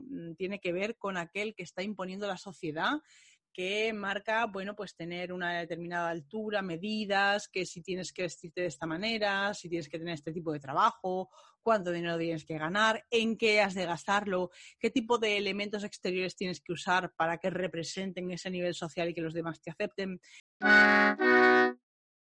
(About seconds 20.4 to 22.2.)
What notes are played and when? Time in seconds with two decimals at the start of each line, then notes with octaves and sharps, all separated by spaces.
20.64 G#3 C#4 F#4 F#5
21.20 B3 D#4 F#4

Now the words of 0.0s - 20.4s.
tiene que ver con aquel que está imponiendo la sociedad que marca, bueno, pues tener una determinada altura, medidas, que si tienes que vestirte de esta manera, si tienes que tener este tipo de trabajo, cuánto dinero tienes que ganar, en qué has de gastarlo, qué tipo de elementos exteriores tienes que usar para que representen ese nivel social y que los demás te acepten.